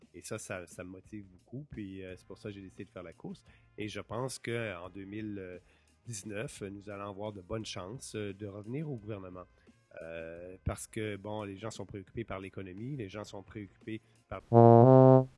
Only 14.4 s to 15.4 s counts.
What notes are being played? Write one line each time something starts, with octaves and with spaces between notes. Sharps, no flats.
A#2
C3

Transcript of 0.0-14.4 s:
Et ça, ça, me motive beaucoup. Puis euh, c'est pour ça que j'ai décidé de faire la course. Et je pense qu'en 2019, nous allons avoir de bonnes chances euh, de revenir au gouvernement. Euh, parce que, bon, les gens sont préoccupés par l'économie, les gens sont préoccupés par